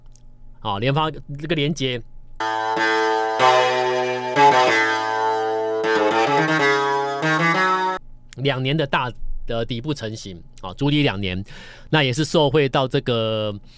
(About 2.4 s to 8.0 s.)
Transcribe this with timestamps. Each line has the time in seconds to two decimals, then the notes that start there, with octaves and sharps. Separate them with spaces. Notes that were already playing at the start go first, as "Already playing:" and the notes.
Already playing: A2
2.76 A2
3.39 B2
4.36 C#3
4.51 B2
4.67 A2
5.84 A2
5.95 G#2
6.11 A2
6.27 C#3
6.37 D#3
6.48 D#3
6.59 C#3
7.22 D#3
7.39 E3
7.54 F#3